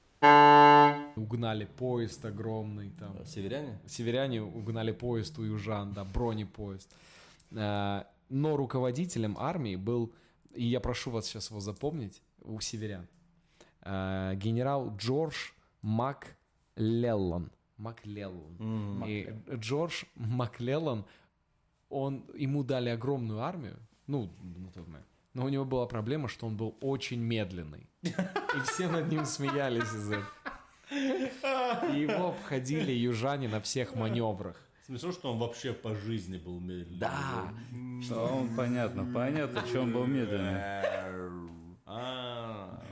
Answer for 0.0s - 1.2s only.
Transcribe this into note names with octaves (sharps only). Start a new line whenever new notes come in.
D3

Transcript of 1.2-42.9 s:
угнали поезд огромный. Там. Северяне? Северяне угнали поезд у южан, да, бронепоезд. Э, Но руководителем армии был, и я прошу вас сейчас его запомнить, у северян, э, генерал Джордж Маклеллан. Маклеллан. И Джордж Маклеллан, он, ему дали огромную армию, ну, на тот момент, но у него была проблема, что он был очень медленный. И все над ним смеялись из этого. И его обходили южане на всех маневрах. Смешно, что он вообще по жизни был медленный. Да. А он, понятно, понятно, что он был медленный. А,